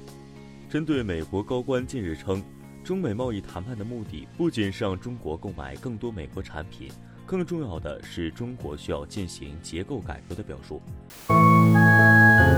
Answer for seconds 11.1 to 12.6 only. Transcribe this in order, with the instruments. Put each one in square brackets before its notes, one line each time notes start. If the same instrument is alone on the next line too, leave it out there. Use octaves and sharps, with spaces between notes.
[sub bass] A2 [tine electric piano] E3 A3 [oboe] C#6
[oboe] G#5
[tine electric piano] A3
[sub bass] F2 [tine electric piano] C#3 F3 F#6